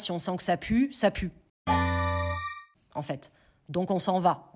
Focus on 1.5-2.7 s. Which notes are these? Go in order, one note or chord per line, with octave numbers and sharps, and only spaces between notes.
F2 D4 B4 A5 D6 A#6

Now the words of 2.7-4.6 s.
en fait. Donc on s'en va.